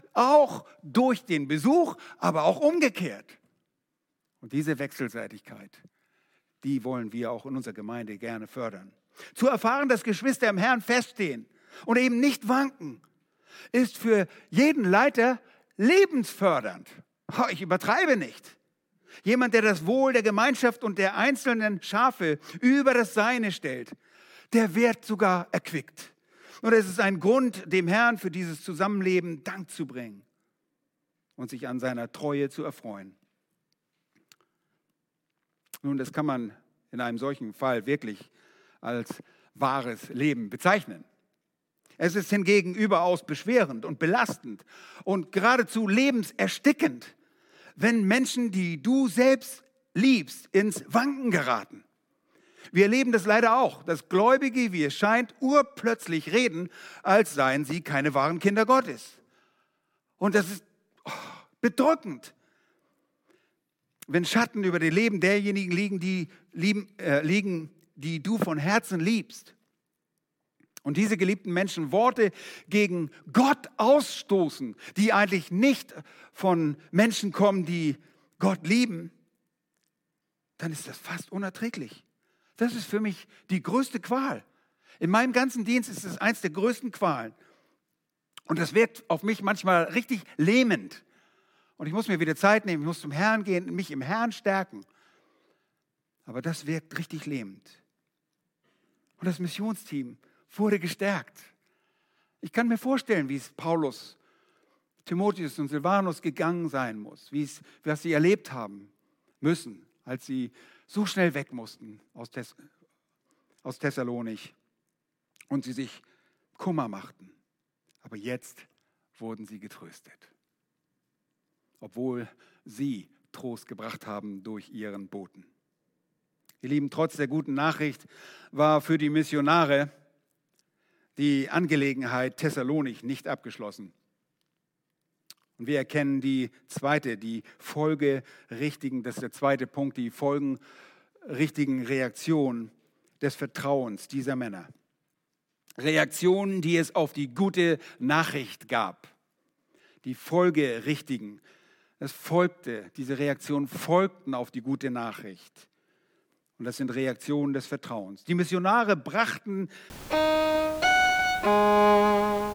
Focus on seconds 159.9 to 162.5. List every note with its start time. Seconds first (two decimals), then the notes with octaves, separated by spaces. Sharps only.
160.11 D#4
160.82 F#5
161.43 G#3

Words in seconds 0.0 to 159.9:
auch durch den Besuch, aber auch umgekehrt. Und diese Wechselseitigkeit, die wollen wir auch in unserer Gemeinde gerne fördern. Zu erfahren, dass Geschwister im Herrn feststehen und eben nicht wanken, ist für jeden Leiter lebensfördernd. Ich übertreibe nicht. Jemand, der das Wohl der Gemeinschaft und der einzelnen Schafe über das Seine stellt, der wird sogar erquickt. Und es ist ein Grund, dem Herrn für dieses Zusammenleben Dank zu bringen und sich an seiner Treue zu erfreuen. Nun, das kann man in einem solchen Fall wirklich als wahres Leben bezeichnen. Es ist hingegen überaus beschwerend und belastend und geradezu lebenserstickend, wenn Menschen, die du selbst liebst, ins Wanken geraten. Wir erleben das leider auch, dass Gläubige, wie es scheint, urplötzlich reden, als seien sie keine wahren Kinder Gottes. Und das ist oh, bedrückend wenn Schatten über dem Leben derjenigen liegen, die, lieben, äh, liegen, die du von Herzen liebst, und diese geliebten Menschen Worte gegen Gott ausstoßen, die eigentlich nicht von Menschen kommen, die Gott lieben, dann ist das fast unerträglich. Das ist für mich die größte Qual. In meinem ganzen Dienst ist es eins der größten Qualen. Und das wirkt auf mich manchmal richtig lähmend. Und ich muss mir wieder Zeit nehmen, ich muss zum Herrn gehen, mich im Herrn stärken. Aber das wirkt richtig lähmend. Und das Missionsteam wurde gestärkt. Ich kann mir vorstellen, wie es Paulus, Timotheus und Silvanus gegangen sein muss, wie es, was sie erlebt haben müssen, als sie so schnell weg mussten aus, Thess aus Thessalonich und sie sich Kummer machten. Aber jetzt wurden sie getröstet obwohl sie Trost gebracht haben durch ihren Boten. Ihr Lieben, trotz der guten Nachricht war für die Missionare die Angelegenheit Thessalonik nicht abgeschlossen. Und wir erkennen die zweite, die folgerichtigen, das ist der zweite Punkt, die folgenrichtigen Reaktion des Vertrauens dieser Männer. Reaktionen, die es auf die gute Nachricht gab. Die folgerichtigen es folgte, diese Reaktionen folgten auf die gute Nachricht. Und das sind Reaktionen des Vertrauens. Die Missionare brachten